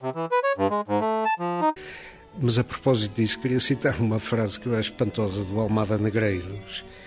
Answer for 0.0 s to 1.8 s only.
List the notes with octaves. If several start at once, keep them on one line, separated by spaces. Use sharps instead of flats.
C3
E3
B4
C#5
G2
G#3
G#2
A3
A5
F3
D#4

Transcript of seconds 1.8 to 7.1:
Mas a propósito disso, queria citar uma frase que eu acho espantosa do Almada Negreiros,